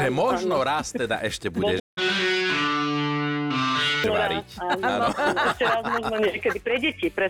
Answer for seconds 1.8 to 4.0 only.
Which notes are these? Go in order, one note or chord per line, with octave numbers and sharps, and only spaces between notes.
F#3
G3
F#3
D3
C3
D3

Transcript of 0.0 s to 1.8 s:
že možno raz teda ešte budeš